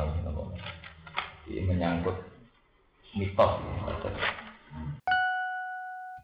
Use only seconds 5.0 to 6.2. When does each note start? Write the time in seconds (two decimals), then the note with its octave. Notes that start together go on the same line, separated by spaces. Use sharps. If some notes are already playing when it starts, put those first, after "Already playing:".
5.07 F#5 F#6